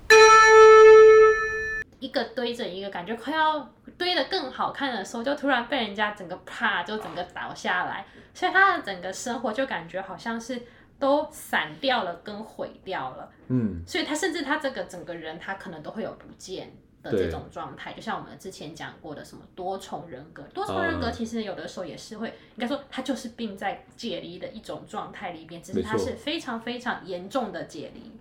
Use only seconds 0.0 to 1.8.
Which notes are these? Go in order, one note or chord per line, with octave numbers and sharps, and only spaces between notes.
A4 A6 D#7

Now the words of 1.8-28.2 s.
一个堆着一个，感觉快要堆得更好看的时候，就突然被人家整个啪就整个倒下来，所以他的整个生活就感觉好像是都散掉了跟毁掉了。嗯，所以他甚至他这个整个人他可能都会有不见的这种状态，就像我们之前讲过的什么多重人格，多重人格其实有的时候也是会，应该说他就是病在解离的一种状态里边，只是他是非常非常严重的解离。